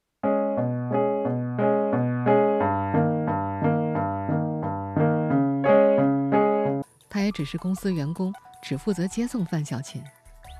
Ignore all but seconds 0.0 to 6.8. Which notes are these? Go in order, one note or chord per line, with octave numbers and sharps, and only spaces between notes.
G#3 C#4 G#4
B2
G#3 C#4 G#4
B2
G#3 C#4 G#4
B2
G#3 C#4 G#4
G2
D#3 A#3
G2
D#3 A#3
G2
D#3 A#3
G2
D#3 A#3
C#3
G#3 C#4 G#4 C#5
C#3
G#3 C#4 G#4 C#5
C#3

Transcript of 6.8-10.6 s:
他也只是公司员工只负责接送范小琴。